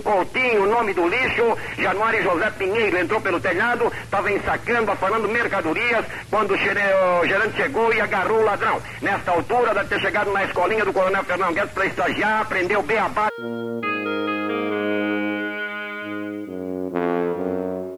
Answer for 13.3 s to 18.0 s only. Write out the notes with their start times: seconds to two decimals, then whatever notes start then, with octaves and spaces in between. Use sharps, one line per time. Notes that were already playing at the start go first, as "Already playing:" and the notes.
Already playing: A#4
13.39 A#2
13.83 G#2 G#4
14.05 A#4
14.27 G#4
14.49 A#3
14.71 G#3
16.04 G#2
16.47 F#2
16.92 F2
17.36 F#2